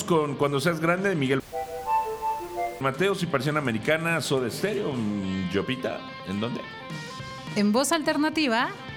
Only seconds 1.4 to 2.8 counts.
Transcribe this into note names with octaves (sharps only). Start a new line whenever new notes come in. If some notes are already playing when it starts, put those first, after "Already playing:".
B4 E5 G5
B4
D5 A5 C6
A4
D5 A5
F4
B4 D5 F5